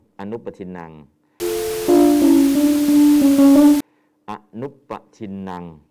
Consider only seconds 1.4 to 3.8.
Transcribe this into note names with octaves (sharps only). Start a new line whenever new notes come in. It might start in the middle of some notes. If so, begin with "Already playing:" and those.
Already playing: F4 A4
D4 F4
C#4 E4
D4
D4
C#4
C#4
D4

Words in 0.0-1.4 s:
อนุปทินนาง